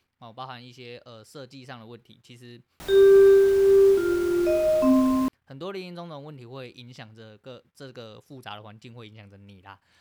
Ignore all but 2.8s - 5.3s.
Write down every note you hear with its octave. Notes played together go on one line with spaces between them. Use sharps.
G4
F4
D#5
C4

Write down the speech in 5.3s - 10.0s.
很多零零总总问题会影响着个这个复杂的环境，会影响着你啦。